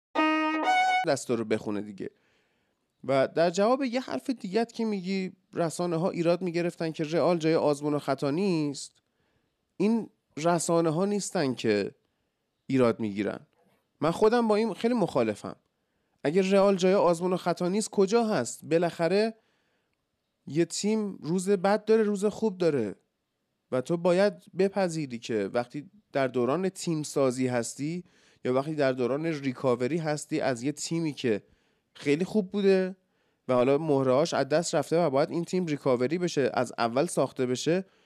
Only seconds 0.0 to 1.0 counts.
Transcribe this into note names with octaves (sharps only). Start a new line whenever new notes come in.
D#4
F#5